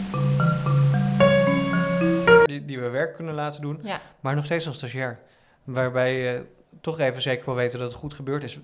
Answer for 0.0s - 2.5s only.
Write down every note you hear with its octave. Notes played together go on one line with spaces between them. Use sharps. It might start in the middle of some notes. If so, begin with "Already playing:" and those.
Already playing: G3
C#3
E3
C#3
G3
F3 C#5
C#4
F3
E4
F3 A#4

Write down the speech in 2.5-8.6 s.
die, die we werk kunnen laten doen, ja. maar nog steeds een stagiair. Waarbij je toch even zeker wil weten dat het goed gebeurd is.